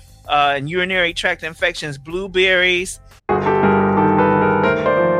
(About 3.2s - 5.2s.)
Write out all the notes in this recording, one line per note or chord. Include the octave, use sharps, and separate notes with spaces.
G1 F#4 G#4
G4 A4
G2 G#4 A#4
G#4 A#4
D#3 G4 A4
A4 B4
D#3
G#4 A#4
A3 A#4 C5
C5 D5
F3